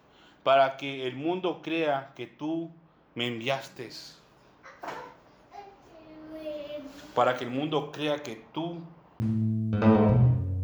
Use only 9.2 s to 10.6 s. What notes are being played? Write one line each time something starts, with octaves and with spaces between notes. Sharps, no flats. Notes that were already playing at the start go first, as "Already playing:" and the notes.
Already playing: A2
G#2
A2
G#2
B2
F#2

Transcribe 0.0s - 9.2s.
para que el mundo crea que tú me enviaste. Para que el mundo crea que tú